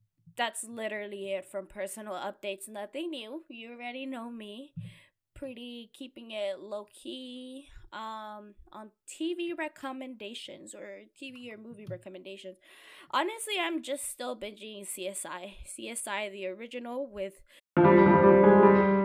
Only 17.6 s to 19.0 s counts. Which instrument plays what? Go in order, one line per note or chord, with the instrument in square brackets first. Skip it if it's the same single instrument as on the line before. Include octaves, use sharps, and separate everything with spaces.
[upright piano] F3
G3
G3
F3
G3
G3
G#3
G3